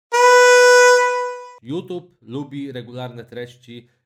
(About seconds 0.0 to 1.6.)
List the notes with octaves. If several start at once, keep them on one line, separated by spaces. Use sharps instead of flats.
B4